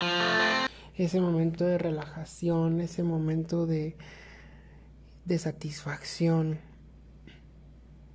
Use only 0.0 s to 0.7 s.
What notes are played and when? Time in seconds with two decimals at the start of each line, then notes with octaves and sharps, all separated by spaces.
0.02 F3
0.20 A3
0.39 C4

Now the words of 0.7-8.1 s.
ese momento de relajación, ese momento de, de satisfacción.